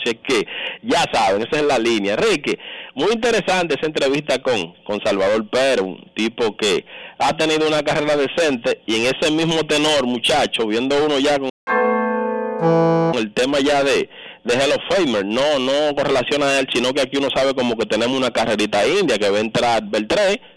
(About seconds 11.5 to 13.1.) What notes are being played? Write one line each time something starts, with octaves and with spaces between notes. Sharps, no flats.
A3 B3 C5
E3